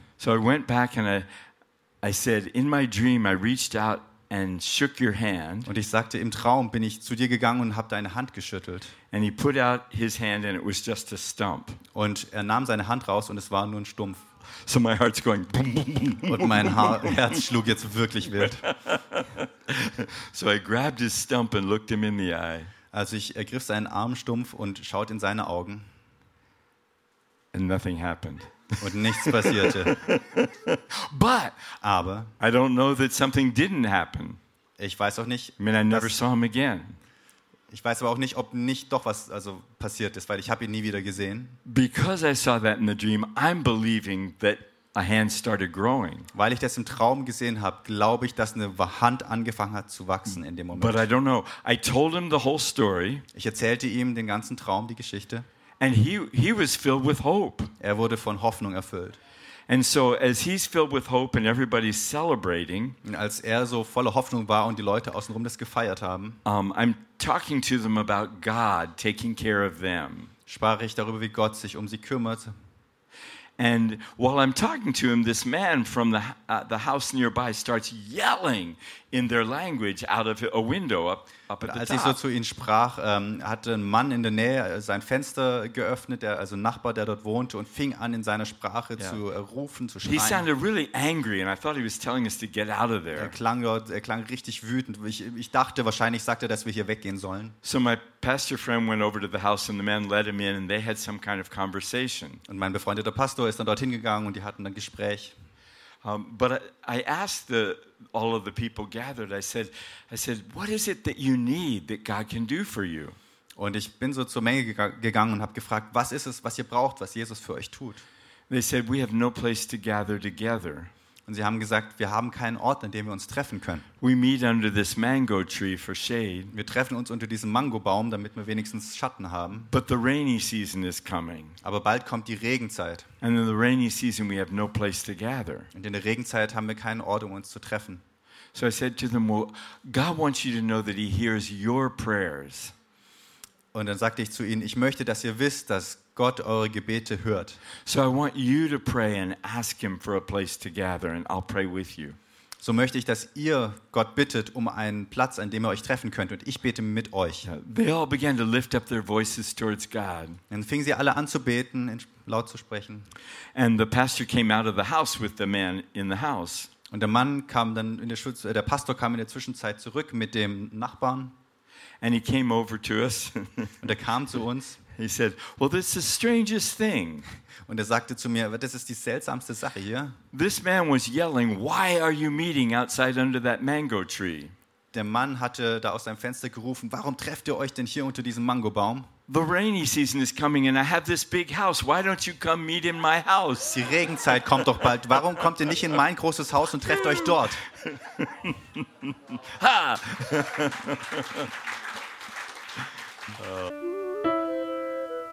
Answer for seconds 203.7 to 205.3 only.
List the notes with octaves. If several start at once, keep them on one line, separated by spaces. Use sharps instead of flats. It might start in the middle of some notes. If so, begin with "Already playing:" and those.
Already playing: D4
F4
G4
F#4
G#4
E4 C#5
C5
C5
B4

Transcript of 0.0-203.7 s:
So I went back and I, I said, in my dream, I reached out and shook your hand. Und ich sagte, im Traum bin ich zu dir gegangen und habe deine Hand geschüttelt. And he put out his hand and it was just a stump. Und er nahm seine Hand raus und es war nur ein Stumpf. So my heart's going boom, boom, boom. Und mein Haar Herz schlug jetzt wirklich wild. So I grabbed his stump and looked him in the eye. Also ich ergriff seinen Arm stumpf und schaute in seine Augen And nothing happened. und nichts passierte. But Aber I don't know that something didn't happen. ich weiß auch nicht, I mean, I never saw him again. Ich weiß aber auch nicht, ob nicht doch was also passiert ist, weil ich habe ihn nie wieder gesehen. Because I saw that in the dream, I'm believing that a hand started growing. Weil ich das im Traum gesehen habe, glaube ich, dass eine Hand angefangen hat zu wachsen in dem But I Moment. don't know. I told him the whole story, Ich erzählte ihm den ganzen Traum, die Geschichte. and he, he was filled with hope. Er wurde von Hoffnung erfüllt. And so, as he's filled with hope and everybody's celebrating, Und als er so voller Hoffnung war und die Leute außenrum das gefeiert haben, um, I'm talking to them about God taking care of them. sprach ich darüber, wie Gott sich um sie kümmert. And while I'm talking to him, this man from the, uh, the house nearby starts yelling in their language out of a window up, the Als ich so zu ihnen sprach, ähm, hatte ein Mann in der Nähe äh, sein Fenster geöffnet, der, also ein Nachbar, der dort wohnte, und fing an, in seiner Sprache Ja. zu äh, rufen, zu He schreien. sounded really angry, and I thought he was telling us to get out of Er there. klang dort, er klang richtig wütend. Ich, ich dachte, wahrscheinlich sagt er, dass wir hier weggehen sollen. So my pastor friend went over to the house, and the man led him in, and they had some kind of conversation. Und mein befreundeter Pastor ist dann dorthin gegangen und die hatten ein Gespräch. Um, but I, I asked the, all of the people gathered, I said, I said, what is it that you need that God can do for you? Und ich bin so zur Menge gegangen und habe gefragt, was ist es, was ihr braucht, was Jesus für euch tut? They said, we have no place to gather together. Und sie haben gesagt, wir haben keinen Ort, an dem wir uns treffen können. We meet under this mango tree for shade, Wir treffen uns unter diesem Mangobaum, damit wir wenigstens Schatten haben. but the rainy season is coming. Aber bald kommt die Regenzeit. And in the rainy season, we have no place to gather. Und in der Regenzeit haben wir keinen Ort, um uns zu treffen. So I said to them, well, God wants you to know that He hears your prayers. Und dann sagte ich zu ihnen, ich möchte, dass ihr wisst, dass Gott eure Gebete hört. So I want you to pray and ask Him for a place to gather, and I'll pray with you. So möchte ich, dass ihr Gott bittet um einen Platz, an dem ihr euch treffen könnt. Und ich bete mit euch. They all began to lift up their voices towards God. Dann fingen sie alle an zu beten, laut zu sprechen. And the pastor came out of the house with the man in the house. Und der Mann kam dann in der Schutz, äh, der Pastor kam in der Zwischenzeit zurück mit dem Nachbarn And he came over to us. und er kam zu uns he said, Well, that's the strangest thing. und er sagte zu mir, das ist die seltsamste Sache hier. This man was yelling, Why are you meeting outside under that mango tree? Der Mann hatte da aus seinem Fenster gerufen, warum trefft ihr euch denn hier unter diesem Mangobaum? The rainy season is coming and I have this big house. Why don't you come meet in my house? Die Regenzeit kommt doch bald. Warum kommt ihr nicht in mein großes Haus und trefft euch dort? Ha!